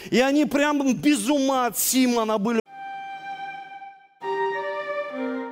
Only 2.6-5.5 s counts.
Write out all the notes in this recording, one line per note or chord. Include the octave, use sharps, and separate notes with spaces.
G5
G4 A#5
D5
C4 A#4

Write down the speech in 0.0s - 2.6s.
И они прям без ума от Симона были.